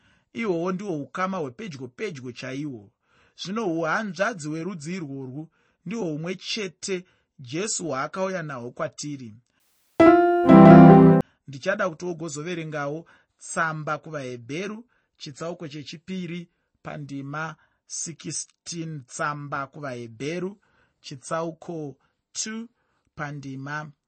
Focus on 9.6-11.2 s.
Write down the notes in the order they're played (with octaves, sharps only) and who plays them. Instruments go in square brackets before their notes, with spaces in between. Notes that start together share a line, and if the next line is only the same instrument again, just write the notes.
[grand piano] E4
F4
[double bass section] E3 G3 C4 [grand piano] E4
[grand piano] E4
F4
G4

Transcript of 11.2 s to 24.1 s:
Ndichada kuti wogozoverengawo tsamba kuvahebheru chitsauko chechipiri pandima 16 tsamba kuvahebheru chitsauko 2 pandima